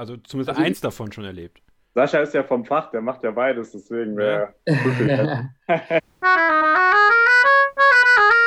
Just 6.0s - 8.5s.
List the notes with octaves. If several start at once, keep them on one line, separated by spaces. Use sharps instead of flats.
F#4
E4
D#4
D#4
F#4
G#4
A#4
B4
C#5
C#5
B4
B4
G#4
A#4